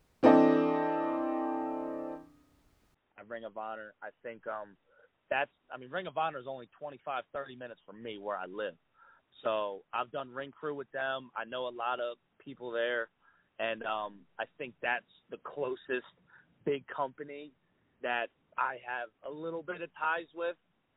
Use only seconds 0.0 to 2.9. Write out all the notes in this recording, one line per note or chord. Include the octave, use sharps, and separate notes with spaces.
E3 C4 D4 A4 D#5